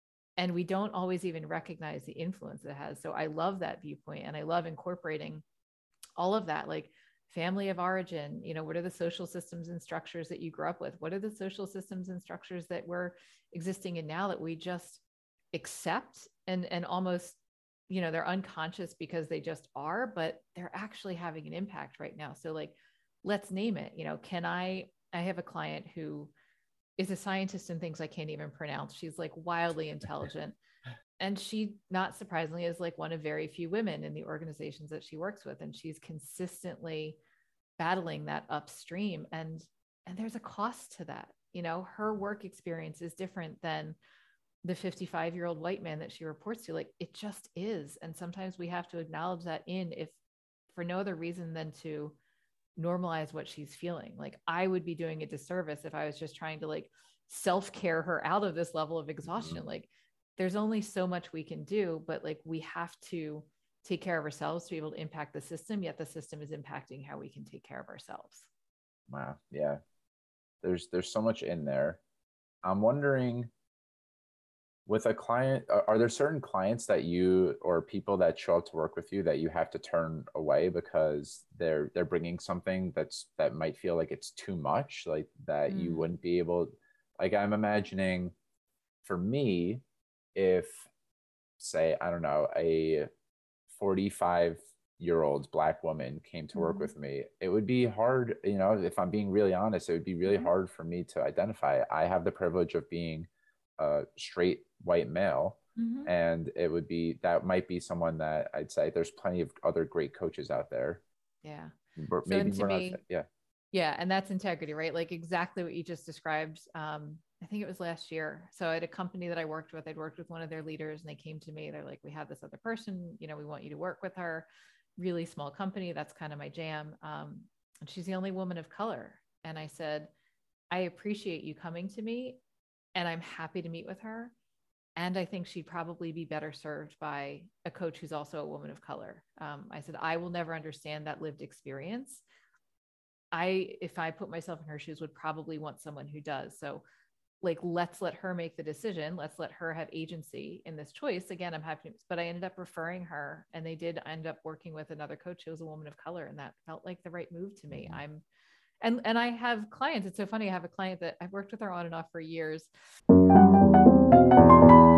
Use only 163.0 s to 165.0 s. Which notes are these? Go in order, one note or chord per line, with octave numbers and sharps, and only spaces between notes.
F#2
G5
G3 F#5
G5
E2
F#5
C4
B2 F5
F#5
E2
C6
E2
B5